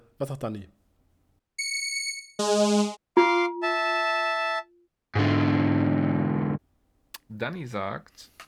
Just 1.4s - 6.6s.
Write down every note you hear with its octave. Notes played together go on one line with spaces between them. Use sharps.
C#7
G#3
F4 F5 C6 D6
E5 A5
G#2 D3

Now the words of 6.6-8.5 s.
Dani sagt,